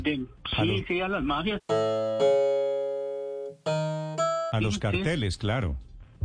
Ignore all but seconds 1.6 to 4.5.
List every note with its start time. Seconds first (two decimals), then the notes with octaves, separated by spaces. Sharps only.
1.69 A2
2.20 C#3
3.66 D#3
4.18 E4